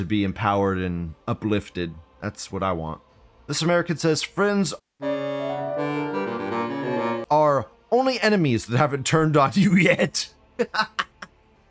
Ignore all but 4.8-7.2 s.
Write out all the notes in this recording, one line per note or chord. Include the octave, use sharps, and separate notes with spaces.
C#3 D5
E5
F#5
E5
D5
D3 B4
A#4
A#4
G3 B4
A#2
G2
A#2
C#3
B2 C#5
A#2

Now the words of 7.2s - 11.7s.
are only enemies that haven't turned on you yet.